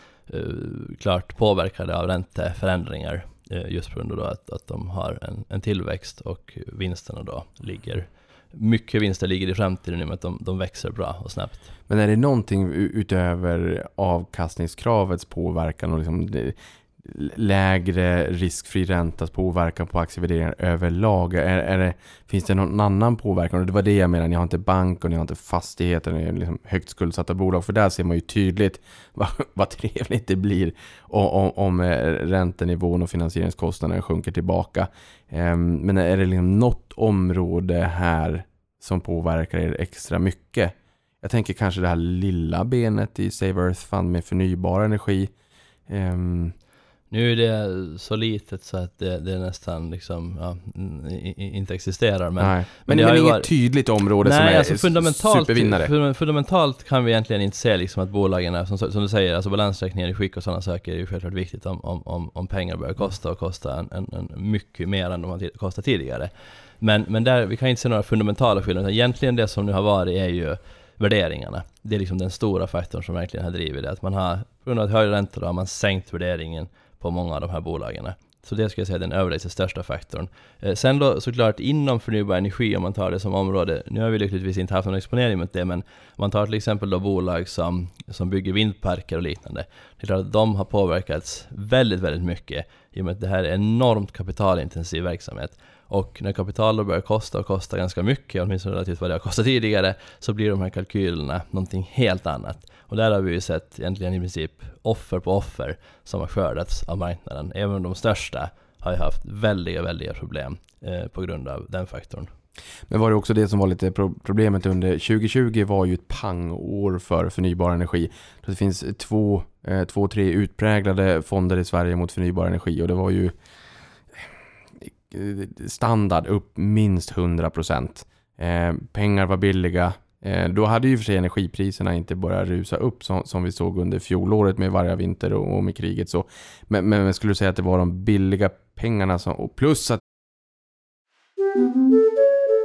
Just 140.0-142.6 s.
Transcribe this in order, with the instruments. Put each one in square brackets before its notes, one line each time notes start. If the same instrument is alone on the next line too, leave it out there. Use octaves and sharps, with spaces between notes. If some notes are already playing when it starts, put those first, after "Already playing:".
[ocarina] G4
B3
C4
A4
C#5
A4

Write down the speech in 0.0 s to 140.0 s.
eh, klart påverkade av ränteförändringar, eh, just på grund av då att, att de har en, en tillväxt och vinsterna då ligger mycket vinster ligger i framtiden i och med att de, de växer bra och snabbt. Men är det någonting utöver avkastningskravets påverkan och liksom lägre riskfri räntas påverkan på aktievärderingar överlag? Är, är det, finns det någon annan påverkan? Och det var det jag menade, ni har inte bank och ni har inte fastigheter, ni är liksom högt skuldsatta bolag. För där ser man ju tydligt vad, vad trevligt det blir om, om, om eh, räntenivån och finansieringskostnaderna sjunker tillbaka. Ehm, men är det liksom något område här som påverkar er extra mycket? Jag tänker kanske det här lilla benet i Save Earth Fund med förnybar energi. Ehm, nu är det så litet så att det, det nästan liksom, ja, inte existerar. Men, nej. men Men, det ju inget varit- tydligt område som Nej, är alltså fundamentalt, supervinnare. fun- fundamentalt kan vi egentligen inte se liksom att bolagen är, som, som du säger, alltså balansräkningar i skick och sådana saker är ju självklart viktigt om, om, om, pengar börjar kosta och kosta en, en, en mycket mer än de har kostat tidigare. Men, men där, vi kan inte se några fundamentala skillnader, egentligen det som nu har varit är ju värderingarna. Det är liksom den stora faktorn som verkligen har drivit det. Att man har, på grund av högre räntor, har man sänkt värderingen på många av de här bolagen. Så det skulle jag säga är den överlägset största faktorn. Eh, sen då såklart inom förnybar energi, om man tar det som område, nu har vi lyckligtvis inte haft någon exponering mot det, men om man tar till exempel då bolag som, som bygger vindparker och liknande, det är klart att de har påverkats väldigt, väldigt mycket i och med att det här är enormt kapitalintensiv verksamhet. Och när kapital då börjar kosta och kosta ganska mycket, åtminstone relativt vad det har kostat tidigare, så blir de här kalkylerna någonting helt annat. Och där har vi ju sett egentligen i princip offer på offer som har skördats av marknaden. Även de största har ju haft väldiga, väldiga problem eh, på grund av den faktorn. Men var det också det som var lite problemet under 2020 var ju ett pangår för förnybar energi. Det finns två, eh, två, tre utpräglade fonder i Sverige mot förnybar energi och det var ju standard upp minst 100%. Eh, pengar var billiga. Eh, då hade ju för sig energipriserna inte börjat rusa upp som, som vi såg under fjolåret med varje vinter och, och med kriget. Så. Men, men jag skulle säga att det var de billiga pengarna som, och plus att